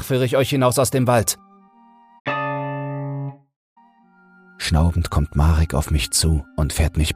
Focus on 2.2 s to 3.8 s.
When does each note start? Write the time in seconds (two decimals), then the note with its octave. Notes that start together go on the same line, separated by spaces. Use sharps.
2.27 C#3 D5 A5 D#6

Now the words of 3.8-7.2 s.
Schnaubend kommt Marek auf mich zu und fährt mich